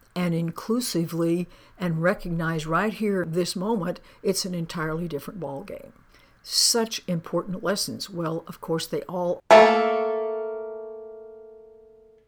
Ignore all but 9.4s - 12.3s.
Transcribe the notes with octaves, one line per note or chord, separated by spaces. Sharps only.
A3 A#3 A4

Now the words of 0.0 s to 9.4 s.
and inclusively and recognize right here, this moment, it's an entirely different ballgame. Such important lessons. Well, of course, they all